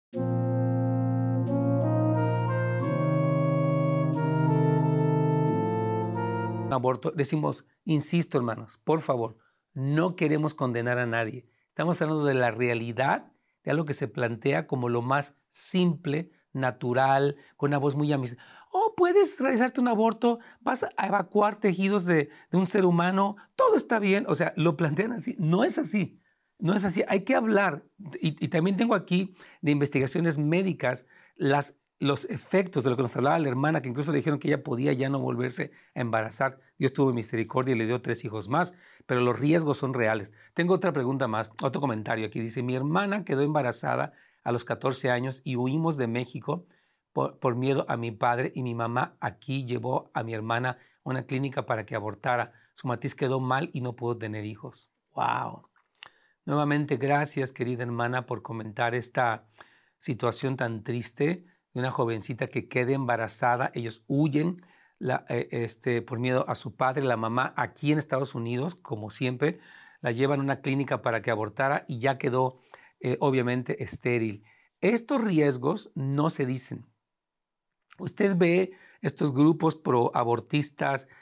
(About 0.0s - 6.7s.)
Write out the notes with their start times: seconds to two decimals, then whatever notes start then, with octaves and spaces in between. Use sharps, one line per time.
0.15 A#2 F3 C4
1.48 A#2 F3 C#4
1.82 D#4
2.15 A#4
2.49 C5
2.81 C3 D#3 C#5
4.15 C3 D#3 A#4
4.48 A4
4.82 A4
5.48 A2 F3
6.15 A#4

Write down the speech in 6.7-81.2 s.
aborto. Decimos, insisto hermanos, por favor, no queremos condenar a nadie. Estamos hablando de la realidad, de algo que se plantea como lo más simple, natural, con una voz muy amistosa. Oh, puedes realizarte un aborto, vas a evacuar tejidos de, un ser humano, todo está bien. O sea, lo plantean así. No es así. No es así. Hay que hablar. y también tengo aquí de investigaciones médicas las los efectos de lo que nos hablaba la hermana, que incluso le dijeron que ella podía ya no volverse a embarazar. Dios tuvo misericordia y le dio tres hijos más, pero los riesgos son reales. Tengo otra pregunta más, otro comentario aquí. Dice, mi hermana quedó embarazada a los 14 años y huimos de México por, por miedo a mi padre y mi mamá aquí llevó a mi hermana a una clínica para que abortara. Su matiz quedó mal y no pudo tener hijos. ¡Wow! Nuevamente, gracias, querida hermana, por comentar esta situación tan triste de una jovencita que quede embarazada, ellos huyen, eh, este, por miedo a su padre, la mamá, aquí en Estados Unidos, como siempre, la llevan a una clínica para que abortara y ya quedó eh, obviamente estéril. Estos riesgos no se dicen. Usted ve estos grupos pro-abortistas,